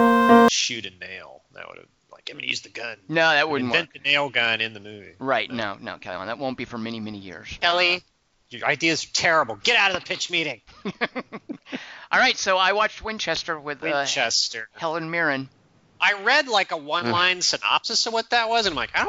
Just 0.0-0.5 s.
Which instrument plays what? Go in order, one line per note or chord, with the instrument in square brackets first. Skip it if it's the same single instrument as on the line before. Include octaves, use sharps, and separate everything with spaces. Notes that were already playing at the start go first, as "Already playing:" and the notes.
Already playing: [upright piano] A#3 [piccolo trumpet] C5
[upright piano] A#3